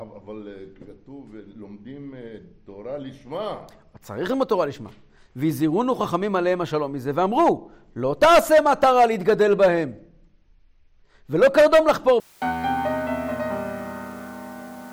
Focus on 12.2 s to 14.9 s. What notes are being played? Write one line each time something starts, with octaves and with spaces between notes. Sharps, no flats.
E2 F#5
C3 G5
C3 D#5
E2 E5
A#2 D#5
D#5
G3